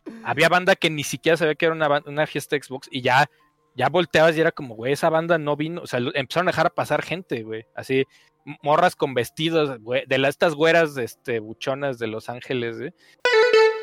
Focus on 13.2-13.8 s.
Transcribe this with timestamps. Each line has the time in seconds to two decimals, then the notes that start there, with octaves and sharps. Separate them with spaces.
13.25 B4
13.33 A4
13.43 B4
13.53 A4